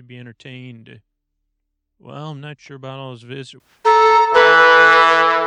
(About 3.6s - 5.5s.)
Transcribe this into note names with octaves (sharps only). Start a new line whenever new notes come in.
A4 A#5
E3 A4 B4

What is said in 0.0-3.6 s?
be entertained. Well, I'm not sure about all those visitors.